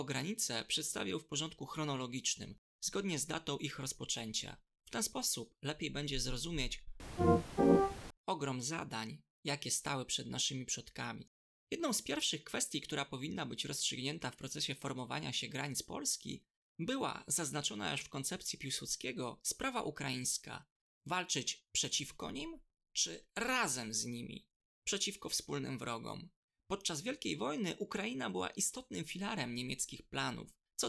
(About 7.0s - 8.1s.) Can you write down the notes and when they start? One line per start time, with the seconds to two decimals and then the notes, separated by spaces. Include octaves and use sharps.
7.18 F2 E3 A#3 F4
7.58 F3 A#3 C#4 G4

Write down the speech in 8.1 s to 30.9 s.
ogrom zadań, jakie stały przed naszymi przodkami. Jedną z pierwszych kwestii, która powinna być rozstrzygnięta w procesie formowania się granic Polski, była zaznaczona już w koncepcji Piłsudskiego sprawa ukraińska. Walczyć przeciwko nim, czy razem z nimi, przeciwko wspólnym wrogom. Podczas Wielkiej Wojny Ukraina była istotnym filarem niemieckich planów co